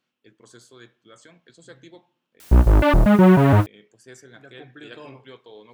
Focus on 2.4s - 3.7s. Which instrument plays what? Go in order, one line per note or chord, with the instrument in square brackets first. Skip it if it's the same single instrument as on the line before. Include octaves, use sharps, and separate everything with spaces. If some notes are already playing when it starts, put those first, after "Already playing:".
[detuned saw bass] B1
G#1
D4
D#1
G#3
F#3
C#3
G#2